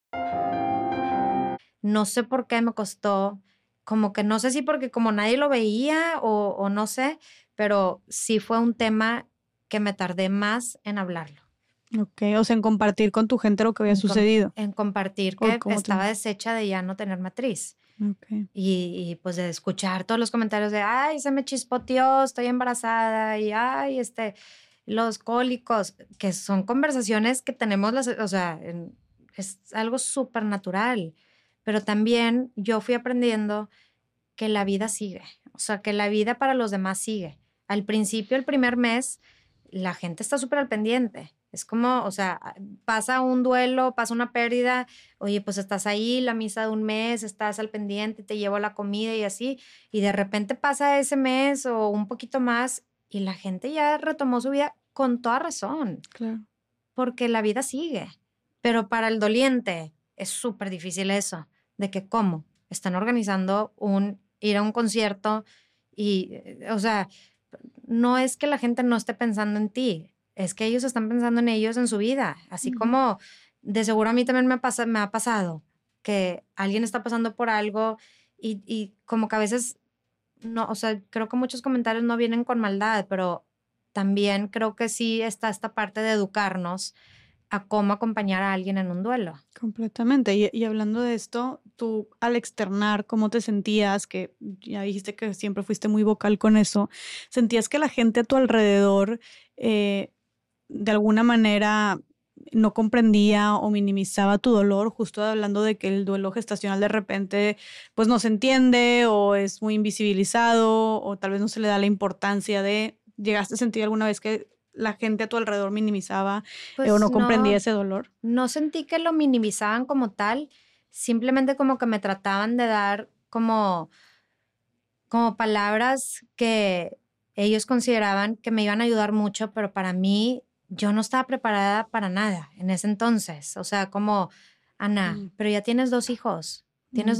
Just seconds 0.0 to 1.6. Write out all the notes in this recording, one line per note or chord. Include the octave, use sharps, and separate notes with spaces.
C4 F5
A1
A2 G5
F3
C4 G5
C2
C3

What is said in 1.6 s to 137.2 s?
no sé por qué me costó, como que no sé si porque como nadie lo veía o, o no sé, pero sí fue un tema que me tardé más en hablarlo. Ok, o sea, en compartir con tu gente lo que había sucedido. en compartir que estaba deshecha de ya no tener matriz. Okay. Y, pues de escuchar todos los comentarios de, ay, se me chispoteó, estoy embarazada, y ay, este, los cólicos, que son conversaciones que tenemos, las, o sea, es algo súper natural. Pero también yo fui aprendiendo que la vida sigue, o sea, que la vida para los demás sigue. Al principio, el primer mes, la gente está súper al pendiente. Es como, o sea, pasa un duelo, pasa una pérdida, oye, pues estás ahí, la misa de un mes, estás al pendiente, te llevo la comida y así, y de repente pasa ese mes o un poquito más y la gente ya retomó su vida con toda razón. Claro. Porque la vida sigue. Pero para el doliente es súper difícil eso, de que cómo están organizando un ir a un concierto y, eh, o sea, no es que la gente no esté pensando en ti, es que ellos están pensando en ellos en su vida, así como de seguro a mí también me, pasa, me ha pasado que alguien está pasando por algo y, y como que a veces, no, o sea, creo que muchos comentarios no vienen con maldad, pero también creo que sí está esta parte de educarnos a cómo acompañar a alguien en un duelo. Completamente. Y, hablando de esto, tú al externar cómo te sentías, que ya dijiste que siempre fuiste muy vocal con eso, sentías que la gente a tu alrededor eh, de alguna manera no comprendía o minimizaba tu dolor, justo hablando de que el duelo gestacional de repente pues no se entiende o es muy invisibilizado o tal vez no se le da la importancia de, ¿llegaste a sentir alguna vez que la gente a tu alrededor minimizaba eh, o pues no comprendía ese dolor? No sentí que lo minimizaban como tal, simplemente como que me trataban de dar como, como palabras que ellos consideraban que me iban a ayudar mucho, pero para mí yo no estaba preparada para nada en ese entonces. O sea, como, Ana, mm. pero ya tienes dos hijos, tienes mm.